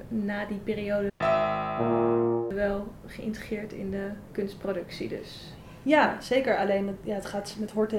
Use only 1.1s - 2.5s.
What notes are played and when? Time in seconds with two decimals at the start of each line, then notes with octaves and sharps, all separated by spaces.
1.20 G#1 E5 E6
1.79 A#2